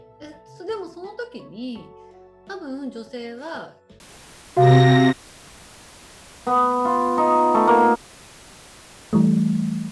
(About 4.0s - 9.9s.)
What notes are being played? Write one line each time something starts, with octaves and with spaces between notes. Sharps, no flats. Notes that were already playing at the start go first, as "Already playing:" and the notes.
C3 F#4 F5 A#6
B3
F4
D#4
A3
A#3
E3 G3 A3